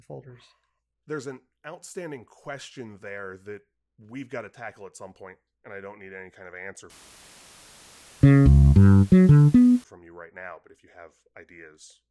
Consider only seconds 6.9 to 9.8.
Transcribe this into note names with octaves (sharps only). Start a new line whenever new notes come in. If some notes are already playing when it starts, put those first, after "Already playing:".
C#3
C#2
G2
F#3
D3
B3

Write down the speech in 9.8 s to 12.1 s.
from you right now, but if you have ideas,